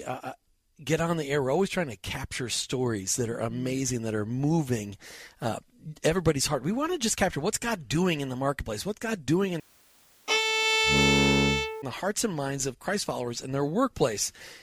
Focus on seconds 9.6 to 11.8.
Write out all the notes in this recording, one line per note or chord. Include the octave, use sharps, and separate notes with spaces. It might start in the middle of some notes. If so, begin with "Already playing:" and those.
A4
C#2